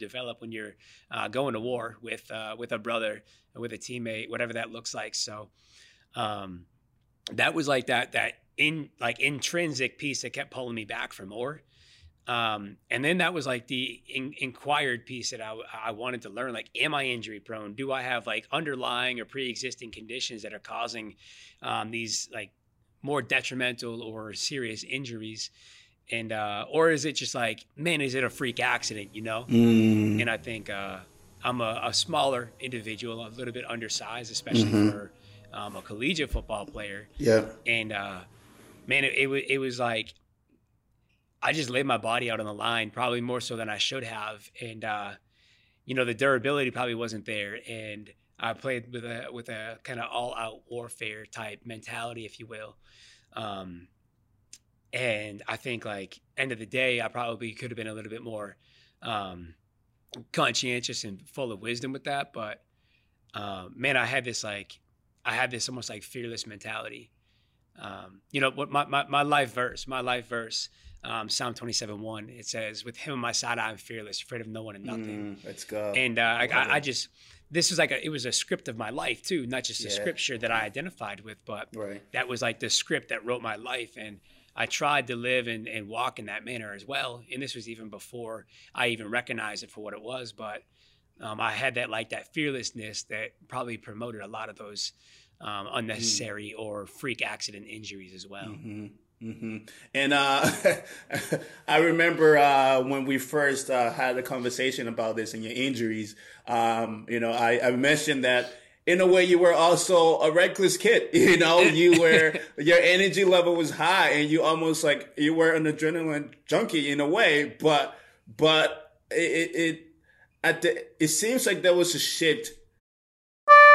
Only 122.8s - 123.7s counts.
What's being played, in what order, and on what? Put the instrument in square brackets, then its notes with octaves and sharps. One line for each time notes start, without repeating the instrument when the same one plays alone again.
[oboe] D5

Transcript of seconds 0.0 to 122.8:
develop when you're uh, going to war with uh, with a brother, with a teammate, whatever that looks like. So, um, that was like that that in like intrinsic piece that kept pulling me back for more. Um, and then that was like the in, inquired piece that I, I wanted to learn. Like, am I injury prone? Do I have like underlying or pre-existing conditions that are causing um, these like more detrimental or serious injuries? And uh, or is it just like, man, is it a freak accident? You know? And I think uh, I'm a, a smaller individual, a little bit undersized, especially for um, a collegiate football player Yeah. and uh, man, it, it it was like I just laid my body out on the line, probably more so than I should have, and uh, you know the durability probably wasn't there, and I played with a with a kind of all out warfare type mentality, if you will. Um, and I think like end of the day, I probably could have been a little bit more um, conscientious and full of wisdom with that, but um, man, I had this like I had this almost like fearless mentality. Um, you know what my, my, my life verse, my life verse, um, Psalm 27, 1, it says, with him on my side, I'm fearless, afraid of no one and nothing. Mm, let's go. And uh, I, I, I just, this was like, a, it was a script of my life too, not just a Yeah. scripture that I identified with, but Right. that was like the script that wrote my life. And I tried to live and, and walk in that manner as well. And this was even before I even recognized it for what it was. But um, I had that like that fearlessness that probably promoted a lot of those um, unnecessary or freak accident injuries as well. And uh, I remember uh, when we first uh, had a conversation about this and your injuries. Um, you know, I, I mentioned that in a way you were also a reckless kid. You know, you were your energy level was high, and you almost like you were an adrenaline junkie in a way. But but it, it, it at the it seems like there was a shift